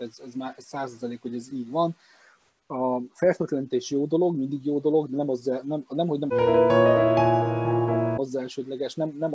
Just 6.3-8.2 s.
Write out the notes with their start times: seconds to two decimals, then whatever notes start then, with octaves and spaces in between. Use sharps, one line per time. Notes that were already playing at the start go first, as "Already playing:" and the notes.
Already playing: A#2 B4
6.38 A#4
6.46 A#3 E4
6.54 B4
6.69 A#2 C#5
6.86 D#5
6.94 A#3 E4
7.17 A#2 G#5
7.41 A#3 E4
7.65 A#2
7.88 A#3 E4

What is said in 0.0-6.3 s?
ez, ez már százalék, hogy ez így van. A fertőtlenítés jó dolog, mindig jó dolog, de nem, az, nem, nem hogy nem